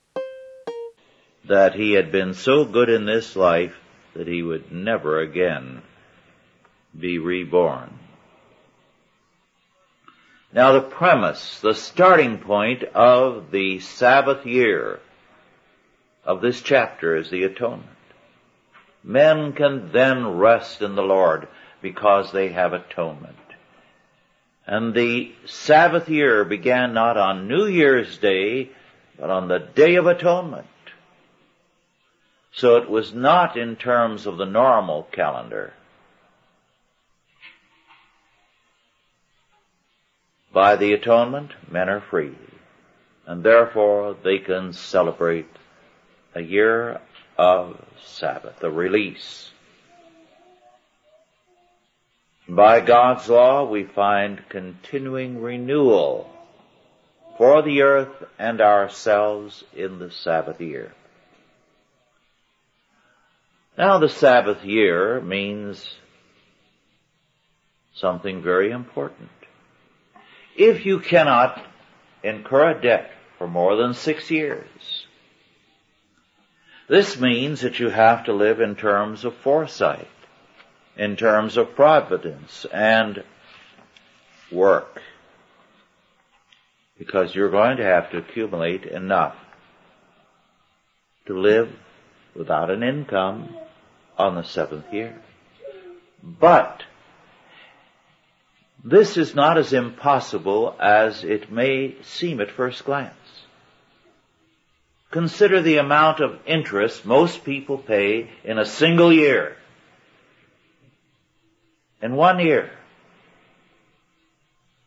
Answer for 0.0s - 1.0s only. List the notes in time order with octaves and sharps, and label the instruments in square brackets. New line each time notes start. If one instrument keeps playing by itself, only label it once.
[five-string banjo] C5
A#4